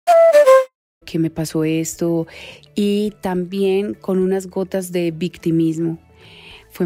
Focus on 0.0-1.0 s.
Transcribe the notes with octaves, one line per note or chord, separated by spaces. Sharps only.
F5
E5
D5
C5